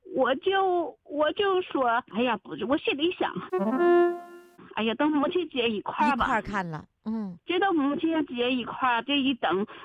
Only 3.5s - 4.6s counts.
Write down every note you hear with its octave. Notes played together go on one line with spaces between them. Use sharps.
F#4
G3
A3
C4
F4